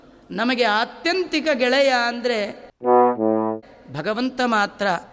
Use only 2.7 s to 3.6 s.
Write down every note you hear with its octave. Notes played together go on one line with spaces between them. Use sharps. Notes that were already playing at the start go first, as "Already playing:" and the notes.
B2
A2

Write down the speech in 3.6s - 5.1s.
ಭಗವಂತ ಮಾತ್ರ.